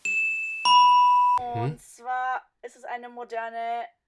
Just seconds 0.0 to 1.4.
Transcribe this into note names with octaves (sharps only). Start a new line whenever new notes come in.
E7
B5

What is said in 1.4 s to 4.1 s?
Und zwar ist es eine moderne